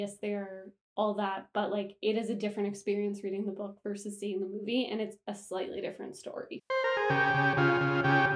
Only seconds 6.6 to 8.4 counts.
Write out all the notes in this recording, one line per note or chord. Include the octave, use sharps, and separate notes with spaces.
C5
A#4
G#4
C#3 G4
C#3
C#3 F4
C#3
C#3 G4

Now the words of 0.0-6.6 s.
Yes, they are all that, but like it is a different experience reading the book versus seeing the movie and it's a slightly different story.